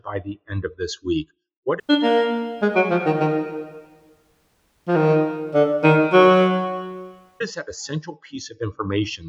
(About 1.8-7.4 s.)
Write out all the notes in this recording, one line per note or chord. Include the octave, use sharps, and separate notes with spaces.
D4
A#3
G#3
F#3
F3
D#3
D#3
F3
D#3
D3
D#3
F#3